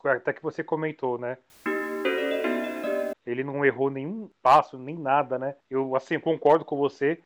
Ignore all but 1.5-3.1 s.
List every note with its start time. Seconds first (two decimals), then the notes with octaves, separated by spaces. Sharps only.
1.66 A#3 D#4 G4
2.05 C#4 F#4 A4 C5
2.18 D5
2.31 D#5
2.44 B3 D#4 F#4 E5
2.64 D#5
2.84 A#3 D4 G4 D5